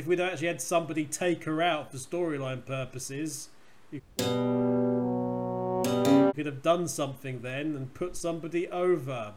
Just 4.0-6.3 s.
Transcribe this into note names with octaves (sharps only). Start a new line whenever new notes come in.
B2 G3
F#3
B2 G3
C#3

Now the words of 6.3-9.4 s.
could have done something then and put somebody over,